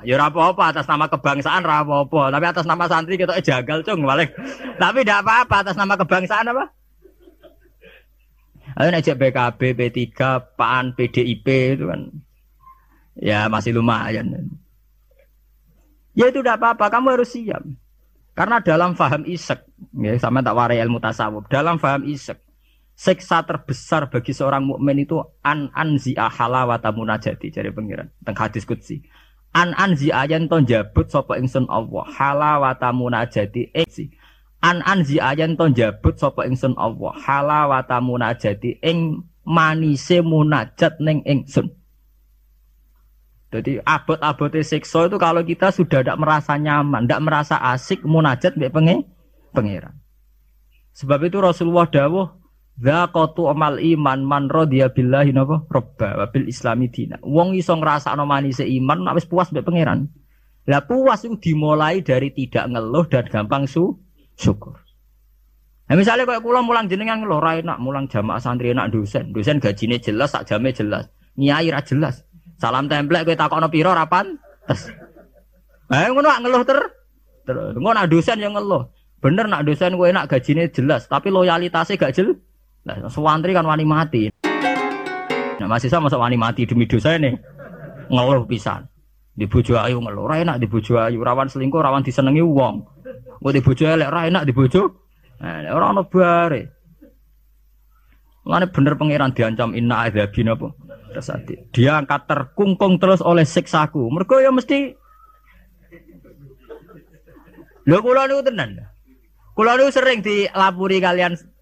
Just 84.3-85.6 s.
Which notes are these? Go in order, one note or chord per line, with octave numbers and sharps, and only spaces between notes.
F#3 A#3 D4 D#4 F#4 G#4
C#4 D4 C5 F#5
C4 C#4 G#4
G4
F#4
B3 C4 G#4 A#4 C#5